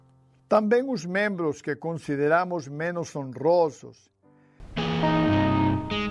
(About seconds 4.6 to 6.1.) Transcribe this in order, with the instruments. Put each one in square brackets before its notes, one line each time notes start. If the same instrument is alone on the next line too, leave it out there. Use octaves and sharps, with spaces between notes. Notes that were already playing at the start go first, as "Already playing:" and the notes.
[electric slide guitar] E3 A#3 G#4
[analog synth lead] D#4
[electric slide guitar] G2 C3
G#3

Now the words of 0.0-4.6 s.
Também os membros que consideramos menos honrosos,